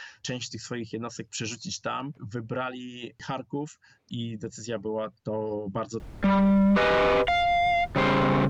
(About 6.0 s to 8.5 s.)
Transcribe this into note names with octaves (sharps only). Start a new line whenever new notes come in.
G3
G4 B4 D#5 G#5
F5
C#3 G3 C5